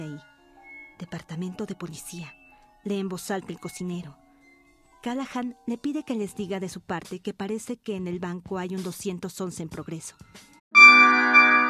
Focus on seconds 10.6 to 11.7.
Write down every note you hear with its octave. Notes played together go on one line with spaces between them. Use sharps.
G#3 B3 D#4 F#4 D6
D6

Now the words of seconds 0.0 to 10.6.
ahí. Departamento de Policía. Lee en voz alta el cocinero. Callahan le pide que les diga de su parte que parece que en el banco hay un 211 en progreso.